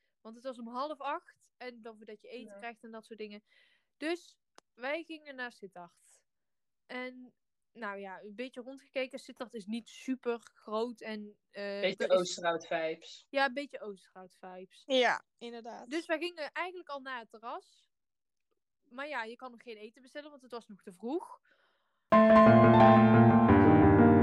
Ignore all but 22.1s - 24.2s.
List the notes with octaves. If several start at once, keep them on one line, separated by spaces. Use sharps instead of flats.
A3 C6
A3
C6
A#2
A#2
A5
A3 G5
A3
A#2
A#2
G2
D#3
G2
A#3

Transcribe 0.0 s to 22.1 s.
Want het was om half acht. En dan voordat je eten Ja. krijgt en dat soort dingen. Dus wij gingen naar Sittard. En nou ja, een beetje rondgekeken. Sittard is niet super groot. En, eh, Beetje er Oosterhout vibes. Ja, een beetje Oosterhout vibes. Ja, inderdaad. Dus wij gingen eigenlijk al naar het terras. Maar ja, je kan nog geen eten bestellen, want het was nog te vroeg.